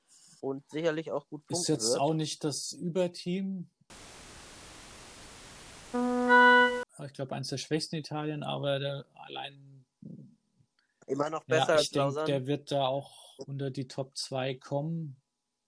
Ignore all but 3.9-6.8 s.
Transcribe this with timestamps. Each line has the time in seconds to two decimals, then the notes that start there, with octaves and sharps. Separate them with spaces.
5.95 B3
6.29 B4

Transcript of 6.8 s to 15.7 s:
Ich glaube, eines der schwächsten Italien, aber der allein, Immer noch ja, besser als ich denke, Lausanne. der wird da auch unter die Top 2 kommen.